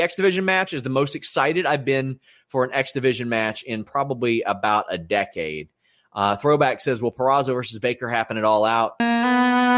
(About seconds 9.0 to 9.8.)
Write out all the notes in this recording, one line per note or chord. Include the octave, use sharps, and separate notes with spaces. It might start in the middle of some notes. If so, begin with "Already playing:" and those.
Already playing: A#3
B3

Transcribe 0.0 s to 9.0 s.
X Division match is the most excited I've been for an X Division match in probably about a decade. Uh, Throwback says, "Will Purrazzo versus Baker happen at all out?